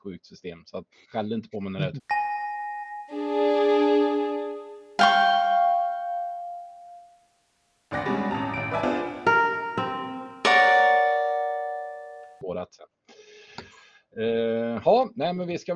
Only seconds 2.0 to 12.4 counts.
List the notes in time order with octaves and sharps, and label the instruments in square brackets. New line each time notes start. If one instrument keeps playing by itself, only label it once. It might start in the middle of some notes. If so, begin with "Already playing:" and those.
[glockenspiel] G#5 A#6
[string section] D4 G#4
[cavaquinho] F5 G5 C#6
[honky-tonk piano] G#1 D2 D5 F#5 A#6
B2 G3 G#3 C#4 D4
A1 C#4 A5 A#5
A1 D7
B4 D5 E5 G#5 A5
B3 D4 F4 G#4 C5
[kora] A#4
C4
[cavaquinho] A#4 C#5 D5 F#5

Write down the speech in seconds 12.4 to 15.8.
två rätt sen. Uh, ja, nej, men vi ska